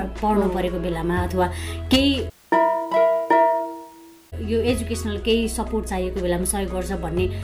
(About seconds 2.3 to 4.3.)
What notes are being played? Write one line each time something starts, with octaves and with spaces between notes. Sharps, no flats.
E4 A#4 E5 B5
A#4 E5 B5
E4 A#4 E5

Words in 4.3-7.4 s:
यो एजुकेसनल केही सपोर्ट चाहिएको बेलामा सहयोग गर्छ भन्ने